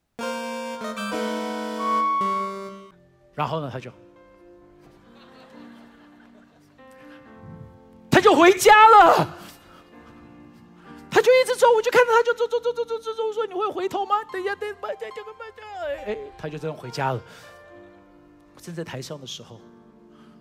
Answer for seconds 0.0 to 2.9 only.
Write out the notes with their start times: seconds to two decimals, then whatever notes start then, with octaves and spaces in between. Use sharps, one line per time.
0.19 A#3 A#4 C5
0.81 A3 D#5
0.97 G#3 D6 E6 G6
1.12 A3 D#4 B4 F#5
1.79 C#6
2.21 G3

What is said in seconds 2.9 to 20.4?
然后呢，他就，他就回家了，他就一直走，我就看到他就走走走走走走走，我说你会回头吗？等一下，等慢点，这个慢点，哎，他就这样回家了。我站在台上的时候，